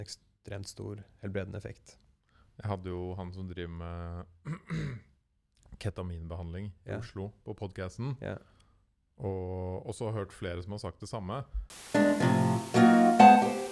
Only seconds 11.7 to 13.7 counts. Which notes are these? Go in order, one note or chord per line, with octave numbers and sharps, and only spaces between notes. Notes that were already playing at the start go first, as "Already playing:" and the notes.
E2 G#3 D4
A2 C3 F3
F#3 G3 A#3 D#4 F4 F#4
G#3 B3 G#4 C5 F#5 A5
G4 C5